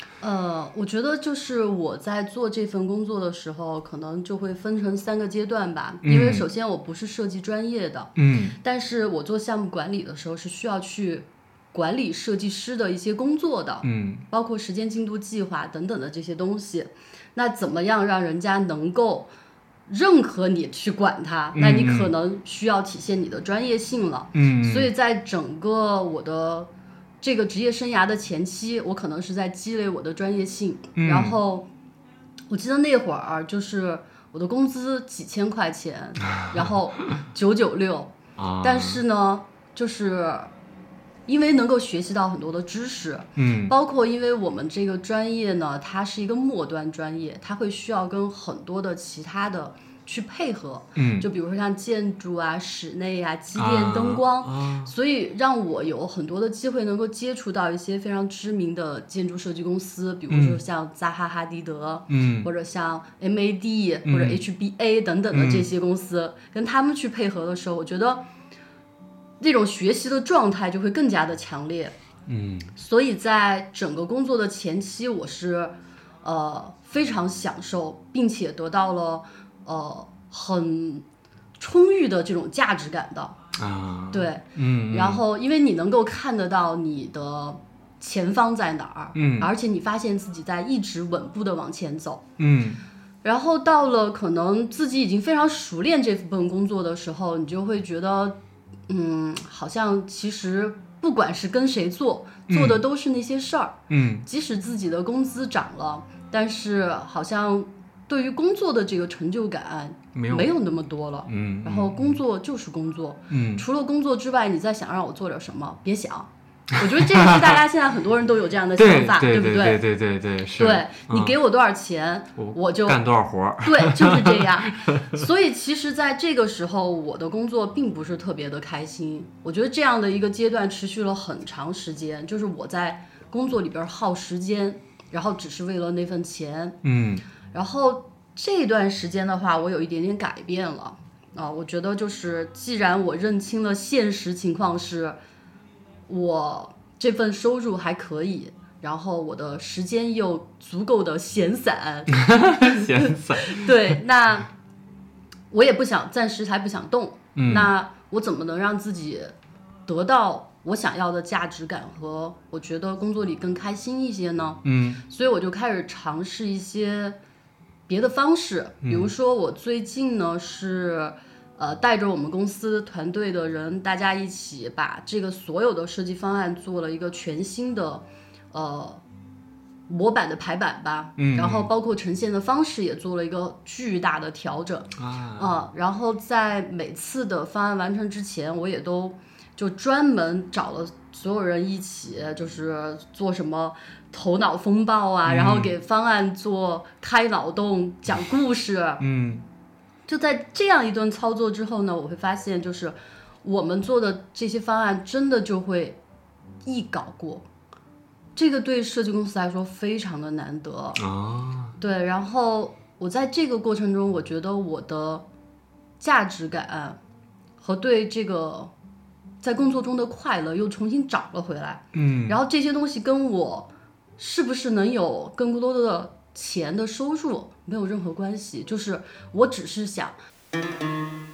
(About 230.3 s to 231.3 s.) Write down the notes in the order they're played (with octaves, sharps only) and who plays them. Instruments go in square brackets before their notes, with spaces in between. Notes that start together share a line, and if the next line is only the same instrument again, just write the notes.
[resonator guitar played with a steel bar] E3
F3
F2
D#3